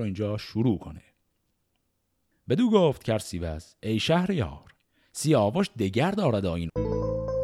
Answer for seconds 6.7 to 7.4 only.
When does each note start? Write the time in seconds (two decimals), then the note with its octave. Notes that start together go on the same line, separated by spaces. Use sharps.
6.76 A1 A2 E3 A3 D#4 B4
6.85 A4
6.92 B4
7.02 C5
7.28 C5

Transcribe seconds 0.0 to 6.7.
اینجا شروع کنه. بدو گفت کرسیوز ای شهریار سیاوش دگر دارد آین